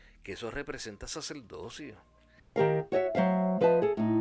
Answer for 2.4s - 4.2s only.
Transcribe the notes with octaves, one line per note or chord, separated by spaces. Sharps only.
D#3 G4 A#4 F5
F#4 C#5 D#5 E5
F#3 C5 E5 F5
F3 B4 D#5 E5 A5
G#4 A4
A2 D#4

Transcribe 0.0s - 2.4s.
que eso representa sacerdocio.